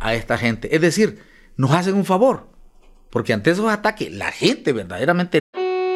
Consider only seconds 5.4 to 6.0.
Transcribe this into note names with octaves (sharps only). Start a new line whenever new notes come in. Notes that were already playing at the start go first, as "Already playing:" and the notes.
F#4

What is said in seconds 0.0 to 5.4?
a esta gente. Es decir, nos hacen un favor. Porque ante esos ataques, la gente verdaderamente